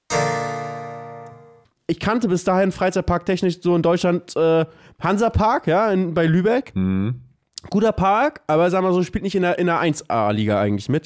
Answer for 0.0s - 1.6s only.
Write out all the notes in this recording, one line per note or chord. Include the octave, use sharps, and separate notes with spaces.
A#2 D3 A#3 D#4